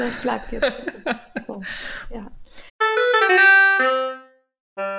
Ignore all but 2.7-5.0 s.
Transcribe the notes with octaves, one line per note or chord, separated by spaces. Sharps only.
A4
B4
A4
G4
F#4
G4
C4
G3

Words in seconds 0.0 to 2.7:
Das bleibt jetzt drin. So, ja.